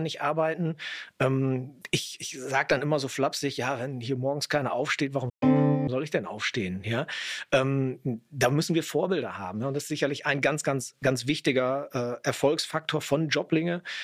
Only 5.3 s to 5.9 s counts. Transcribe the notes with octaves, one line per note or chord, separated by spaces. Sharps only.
D3 C4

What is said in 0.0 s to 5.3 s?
nicht arbeiten. Ähm, ich, ich sage dann immer so flapsig, ja, wenn hier morgens keiner aufsteht, warum